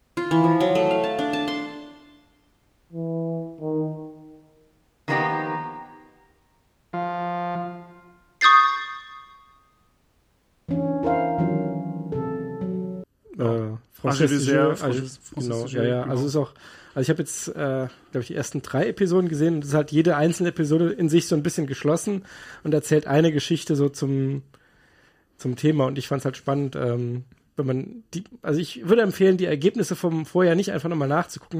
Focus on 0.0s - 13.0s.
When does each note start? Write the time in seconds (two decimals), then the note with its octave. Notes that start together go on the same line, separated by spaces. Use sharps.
0.17 F4
0.31 E3
0.44 F3
0.60 F#3
0.75 A3
0.91 F5
1.04 A5
1.19 D4
1.33 A5
1.48 C6
2.92 E3
3.61 D#3
5.08 D#3 F3 A#3 B3 D#4 G4
6.93 F3
8.41 C#6 D#6 G6 A6 C7
10.69 E3 C#4 D4
11.03 E4 A#4 C5 F5
11.38 D#3 E3 F#3 C#4 F4
12.12 C3 A4
12.61 F#3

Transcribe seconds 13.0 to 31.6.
Äh, Franchise also, genau, ja, ja. Genau. Also ist auch, also ich habe jetzt, äh, glaube ich, die ersten drei Episoden gesehen und es hat jede einzelne Episode in sich so ein bisschen geschlossen und erzählt eine Geschichte so zum zum Thema und ich fand es halt spannend, ähm, wenn man die, also ich würde empfehlen, die Ergebnisse vom Vorjahr nicht einfach nochmal nachzugucken,